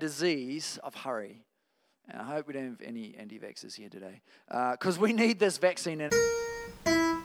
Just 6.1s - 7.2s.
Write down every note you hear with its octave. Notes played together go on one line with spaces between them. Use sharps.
A#4
E4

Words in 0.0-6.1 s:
disease of hurry. And I hope we don't have any anti vaxxers here today. Because uh, we need this vaccine in